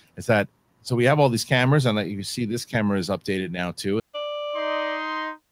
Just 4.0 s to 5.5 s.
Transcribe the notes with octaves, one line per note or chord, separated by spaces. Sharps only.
D5
D#4 D#5 C6